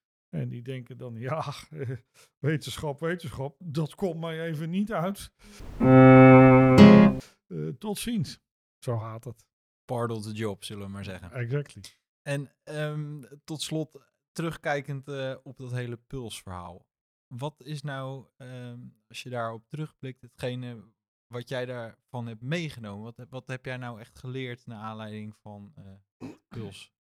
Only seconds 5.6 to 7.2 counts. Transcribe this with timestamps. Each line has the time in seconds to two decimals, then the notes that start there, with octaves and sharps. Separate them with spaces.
5.84 C3
6.78 C#3 F3 G#3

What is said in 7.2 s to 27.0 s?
Uh, tot ziens. Zo gaat het. Pardon the job, zullen we maar zeggen. Exactly. En um, tot slot, terugkijkend uh, op dat hele pulsverhaal. Wat is nou, um, als je daarop terugblikt, hetgene wat jij daarvan hebt meegenomen? Wat, wat heb jij nou echt geleerd naar aanleiding van uh, puls?